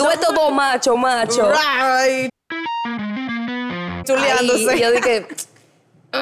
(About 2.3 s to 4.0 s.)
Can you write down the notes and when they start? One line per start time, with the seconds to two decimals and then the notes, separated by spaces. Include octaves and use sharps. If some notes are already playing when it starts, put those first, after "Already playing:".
2.52 E4
2.66 A#5
2.85 A#3
2.99 G#3
3.16 C4
3.29 A#3
3.48 B3
3.70 F3
3.87 F2